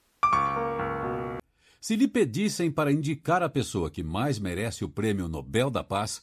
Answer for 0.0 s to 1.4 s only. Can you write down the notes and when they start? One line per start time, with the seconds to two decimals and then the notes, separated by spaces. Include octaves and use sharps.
0.23 D6
0.33 C#2 C#6
0.56 A#3
0.79 C#2
1.03 B2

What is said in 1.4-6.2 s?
Se lhe pedissem para indicar a pessoa que mais merece o prêmio Nobel da Paz,